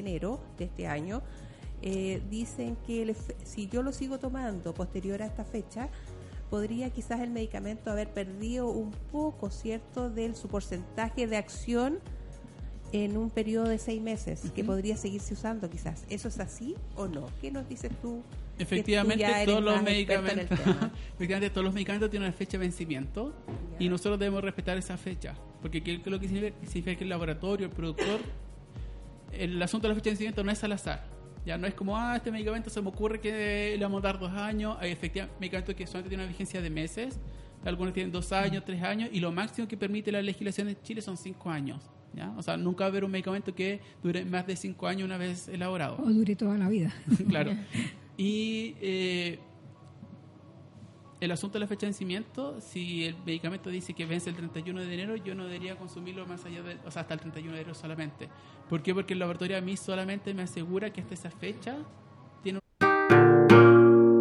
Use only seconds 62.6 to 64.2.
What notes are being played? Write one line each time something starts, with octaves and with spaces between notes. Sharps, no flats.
D#4 G4
A#2 D3
A#2 A#3 C#4 A#4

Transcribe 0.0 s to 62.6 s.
enero de este año, eh, dicen que el si yo lo sigo tomando posterior a esta fecha, podría quizás el medicamento haber perdido un poco, ¿cierto?, de su porcentaje de acción en un periodo de seis meses, que podría seguirse usando quizás. ¿Eso es así o no? ¿Qué nos dices tú? Efectivamente, todos los medicamentos, efectivamente, todos los medicamentos tienen una fecha de vencimiento Ya. y nosotros debemos respetar esa fecha, porque ¿qué, qué lo que significa? Significa que el laboratorio, el productor, el asunto de la fecha de vencimiento no es al azar. Ya no es como, ah, este medicamento se me ocurre que le vamos a dar dos años. Hay efectivamente medicamentos que solamente tienen una vigencia de meses, algunos tienen dos años, tres años, y lo máximo que permite la legislación en Chile son cinco años. ¿Ya? O sea, nunca va a haber un medicamento que dure más de cinco años una vez elaborado. O dure toda la vida. claro. Y eh, el asunto de la fecha de vencimiento, si el medicamento dice que vence el 31 de enero, yo no debería consumirlo más allá de, o sea, hasta el 31 de enero solamente. ¿Por qué? Porque el laboratorio a mí solamente me asegura que hasta esa fecha tiene